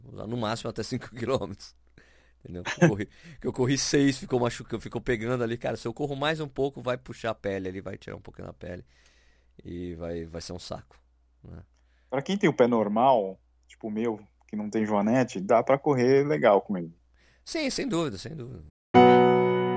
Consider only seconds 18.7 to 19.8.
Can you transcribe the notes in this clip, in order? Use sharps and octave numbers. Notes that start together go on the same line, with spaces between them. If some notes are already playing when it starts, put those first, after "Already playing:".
B2 F#3 B3 F#5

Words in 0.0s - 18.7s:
Usar no máximo até 5 km. Entendeu? Que eu corri, que eu corri 6, ficou machucando, ficou pegando ali. Cara, se eu corro mais um pouco, vai puxar a pele ali, vai tirar um pouquinho da pele. E vai, vai ser um saco. Né? Pra quem tem o pé normal, tipo o meu, que não tem joanete, dá pra correr legal com ele. Sim, sem dúvida, sem dúvida.